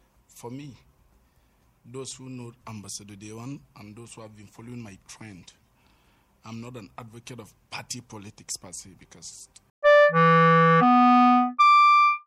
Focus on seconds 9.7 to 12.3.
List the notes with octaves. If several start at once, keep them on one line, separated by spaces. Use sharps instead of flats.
D5
E3
B3
D6